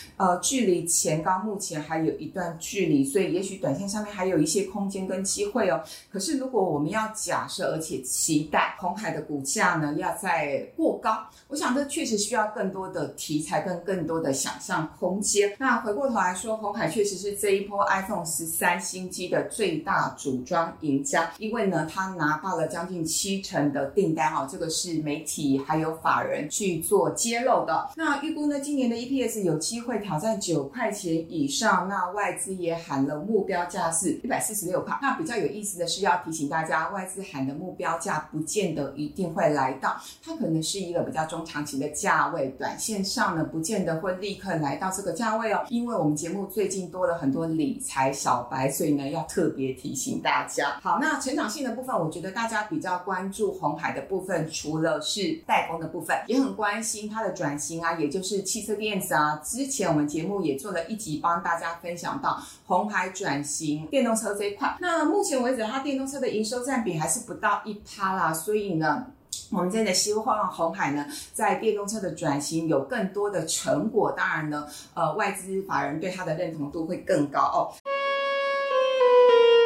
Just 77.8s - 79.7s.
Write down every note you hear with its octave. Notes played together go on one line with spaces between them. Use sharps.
C#5
C5
B4
A#4